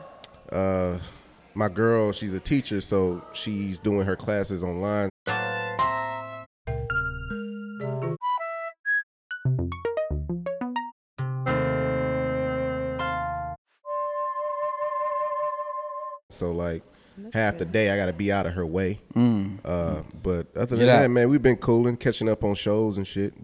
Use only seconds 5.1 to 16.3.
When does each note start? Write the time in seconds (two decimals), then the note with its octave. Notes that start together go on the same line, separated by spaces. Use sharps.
5.27 A2 F#3 A#3 B4 C5 F5 A5
5.79 C4 E5 A#5 C6
6.67 C#2 A#2 C#3 A#4 E5 G5
6.90 D1 C3 F6
7.30 G#3 A#4
7.80 C3 G#4 D5
8.02 D#3 F4 G#4
8.21 B5
8.38 E5
8.86 G#6
9.31 F#6
9.45 C3
9.59 F2
9.72 C#6
9.85 A#4
9.97 D#5
10.11 D2
10.30 F3
10.46 C#5
10.61 B3
10.76 A#5
11.18 C3
11.47 D#2 A3 C4
12.99 F5 A5 C6
13.85 D5 C6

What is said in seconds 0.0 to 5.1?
Uh, my girl, she's a teacher, so she's doing her classes online.